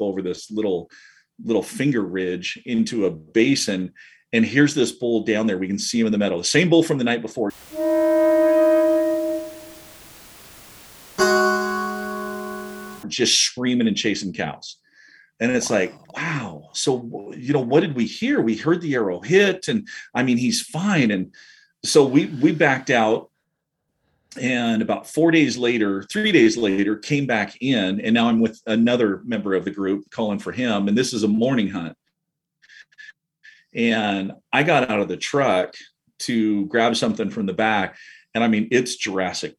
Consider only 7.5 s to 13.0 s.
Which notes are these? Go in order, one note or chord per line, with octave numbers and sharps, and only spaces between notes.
D#4 E4 D#5
G#3 F#4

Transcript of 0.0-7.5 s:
over this little little finger ridge into a basin and here's this bull down there. We can see him in the meadow. The same bull from the night before